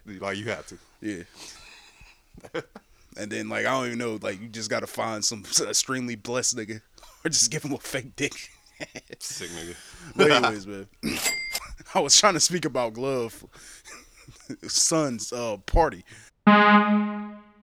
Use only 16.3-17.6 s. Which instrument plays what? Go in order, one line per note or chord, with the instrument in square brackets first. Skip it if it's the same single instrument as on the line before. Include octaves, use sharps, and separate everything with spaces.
[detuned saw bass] G#3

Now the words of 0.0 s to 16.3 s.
Yeah, like you have to. yeah. And then like I don't even know, like you just gotta find some extremely blessed nigga, or just give him a fake dick. Sick nigga. But anyways, man, I was trying to speak about Glove son's uh, party,